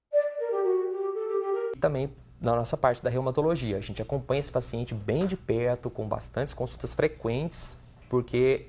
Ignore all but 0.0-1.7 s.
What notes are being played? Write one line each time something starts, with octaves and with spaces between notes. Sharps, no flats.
D5
A#4
G4
F#4
G4
A4
G4
G4
A#4